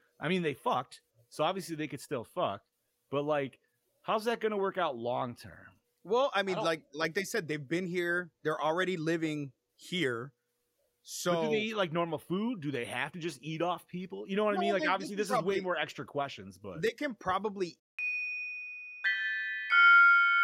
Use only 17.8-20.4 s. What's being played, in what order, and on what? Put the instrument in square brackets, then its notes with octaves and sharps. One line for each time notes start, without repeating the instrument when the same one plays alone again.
[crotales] D#7
G6 A6 B6 G7
F6 F#6 C#7